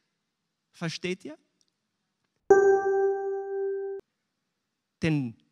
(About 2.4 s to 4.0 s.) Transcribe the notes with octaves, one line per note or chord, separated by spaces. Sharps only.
G4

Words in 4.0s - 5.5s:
Denn